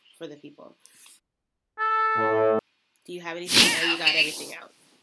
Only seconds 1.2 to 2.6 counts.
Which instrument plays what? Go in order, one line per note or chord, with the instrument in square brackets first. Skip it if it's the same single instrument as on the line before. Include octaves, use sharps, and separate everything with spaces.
[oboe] A4
[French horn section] A2